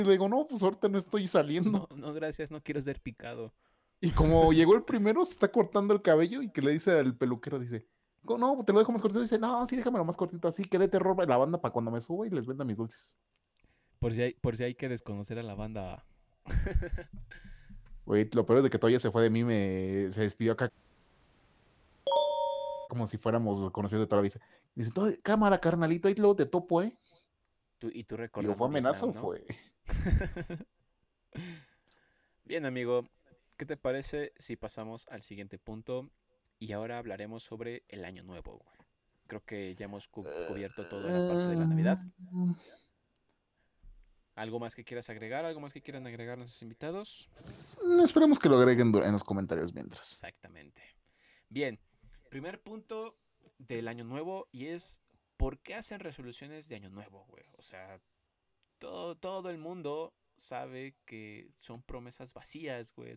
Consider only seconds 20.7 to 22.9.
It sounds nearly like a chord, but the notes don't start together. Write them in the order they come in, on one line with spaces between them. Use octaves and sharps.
C#5 A#5 D5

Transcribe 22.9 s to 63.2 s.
como si fuéramos conocidos de toda la vida. Dice, cámara, carnalito, ahí luego te topo, ¿eh? y tú. ¿Fue amenaza o fue? Bien, amigo, ¿qué te parece si pasamos al siguiente punto? Y ahora hablaremos sobre el año nuevo, Creo que ya hemos cubierto toda la parte de la Navidad. ¿Algo más que quieras agregar? ¿Algo más que quieran agregar nuestros invitados? Esperemos que lo agreguen en los comentarios mientras. Exactamente. Bien, primer punto del año nuevo y es ¿por qué hacen resoluciones de año nuevo, güey? O sea, todo, todo el mundo sabe que son promesas vacías, güey.